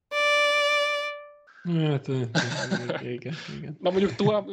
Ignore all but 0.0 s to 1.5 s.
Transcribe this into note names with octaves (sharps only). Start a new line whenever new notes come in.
D5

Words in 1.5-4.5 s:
Hát, igen, igen. Na mondjuk Tua,